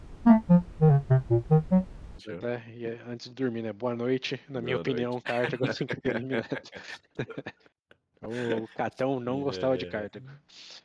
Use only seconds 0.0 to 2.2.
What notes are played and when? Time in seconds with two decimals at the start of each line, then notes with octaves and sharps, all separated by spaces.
0.26 A#3
0.29 A3
0.49 F3
0.81 D#3
0.90 C#3
1.10 C3
1.30 A#2
1.51 D#3
1.71 F#3